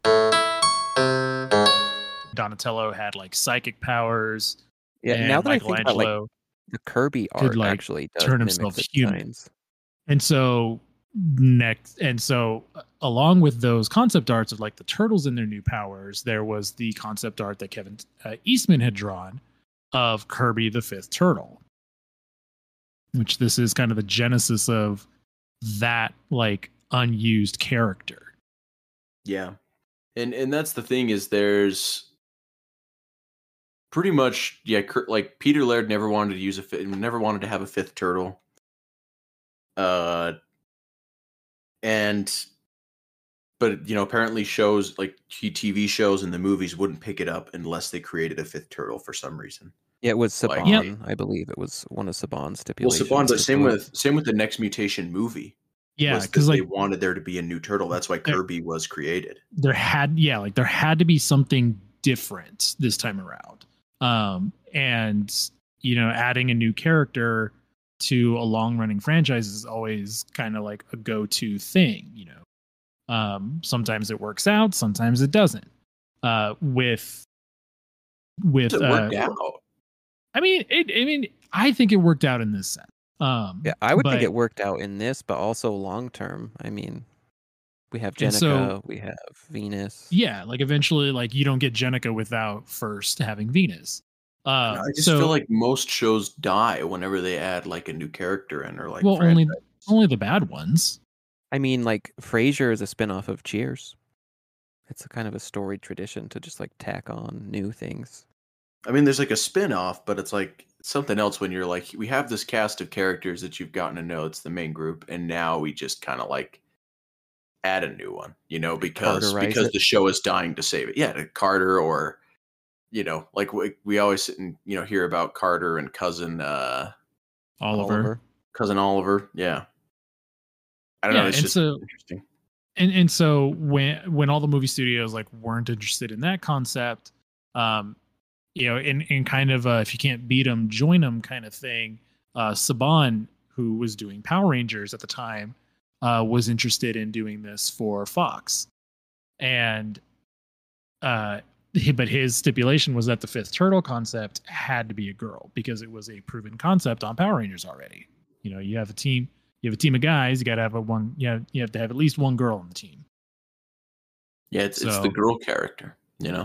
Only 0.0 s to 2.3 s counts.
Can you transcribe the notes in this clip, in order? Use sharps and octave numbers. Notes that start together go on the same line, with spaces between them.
A2
E4
C#6
C3
G#2
C#5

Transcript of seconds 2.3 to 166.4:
Donatello had like psychic powers. Yeah, and now that I think about like the Kirby could, like, actually does turn himself human. and so next and so uh, along with those concept arts of like the turtles and their new powers there was the concept art that kevin uh, eastman had drawn of kirby the fifth turtle which this is kind of the genesis of that like unused character Yeah. And and that's the thing is there's pretty much yeah like Peter Laird never wanted to use a fi- never wanted to have a fifth turtle. Uh and but you know apparently shows like TV shows and the movies wouldn't pick it up unless they created a fifth turtle for some reason. Yeah, it was Like- Saban, Yep. I believe it was one of Saban's Well, stipulations. Saban, but to same with same with the next mutation movie. Yeah because they wanted there to be a new turtle. That's why There- Kirby was created. there had yeah like there had to be something different this time around um and you know adding a new character to a long running franchise is always kind of like a go-to thing you know um sometimes it works out sometimes it doesn't uh with with It uh, out. i mean it i mean i think it worked out in this sense um Yeah, I would think it worked out in this, but also long term. I mean, we have And Jennika, so- we have Venus. yeah like eventually like you don't get jennika without first having venus uh I just so feel like most shows die whenever they add like a new character in or like well only franchise. only the bad ones I mean, like Frasier is a spin-off of Cheers. It's a kind of a storied tradition to just like tack on new things. I mean, there's like a spin off, but it's like something else when you're like, we have this cast of characters that you've gotten to know. It's the main group, and now we just kind of like add a new one, you know, because Carterize because it. the show is dying to save it. Yeah, to Carter or you know, like we, we always sit and you know hear about Carter and cousin uh oliver, cousin Oliver. Yeah, I don't know. It's and just so- interesting. and and so when when all the movie studios like weren't interested in that concept um you know in in kind of uh if you can't beat them join them kind of thing uh saban who was doing power rangers at the time uh was interested in doing this for fox. And uh but his stipulation was that the fifth turtle concept had to be a girl because it was a proven concept on power rangers already. You know you have a team you have a team of guys you got to have a one you have, you have to have at least one girl on the team. Yeah, it's it's the girl character, you know.